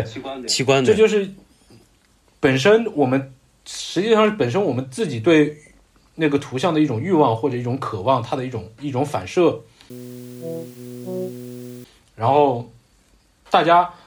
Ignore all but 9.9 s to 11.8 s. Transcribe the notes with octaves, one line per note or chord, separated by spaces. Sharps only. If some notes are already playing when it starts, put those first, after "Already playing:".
Already playing: B2
E3
B2
F#3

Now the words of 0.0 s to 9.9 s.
奋器官的。器官的，这就是本身我们实际上是本身我们自己对那个图像的一种欲望或者一种渴望，它的一种一种反射，